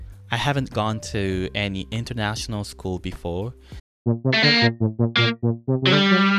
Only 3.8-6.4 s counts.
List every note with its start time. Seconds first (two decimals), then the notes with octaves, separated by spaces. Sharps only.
4.06 A#2
4.24 C3
4.34 A3
4.43 D3 A#3
4.62 A#2
4.80 A2
4.99 A#2
5.17 A#2 A#3
5.43 A#2
5.68 C3
5.82 C3 F#3
5.92 D3 G3
6.11 F#3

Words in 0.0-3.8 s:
I haven't gone to any international school before,